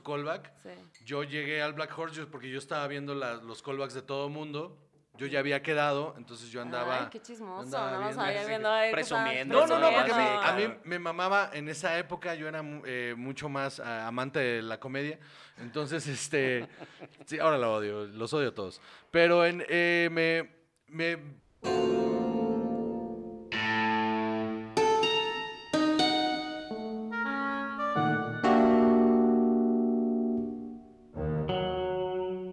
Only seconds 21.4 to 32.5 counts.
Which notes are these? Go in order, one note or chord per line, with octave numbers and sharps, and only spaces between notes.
A1 D2 F3 A3 A#3 F4 F#4 A4
A2
A4
A#5
D#4
F#5
A3
A#4
C#4
D5
A#2 D#3 A3 F#5
A#3 D4 F#4 G4 E5
D#2
F#3